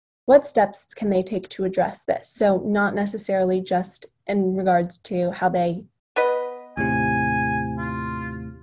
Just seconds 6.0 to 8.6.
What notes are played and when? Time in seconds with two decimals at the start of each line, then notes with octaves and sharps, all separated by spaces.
6.16 B3 B4 D#5
6.77 D#2 A2 C3 G#5
7.77 F4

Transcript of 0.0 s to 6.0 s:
What steps can they take to address this? So, not necessarily just in regards to how they,